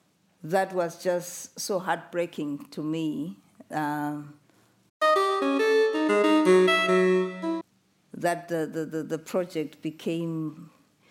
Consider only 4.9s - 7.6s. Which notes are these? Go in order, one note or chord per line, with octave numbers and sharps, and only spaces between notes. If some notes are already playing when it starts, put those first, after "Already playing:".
D#5
G4
C#4
A4
D#4
G#3
D#4
F#3
E5
F#3
E4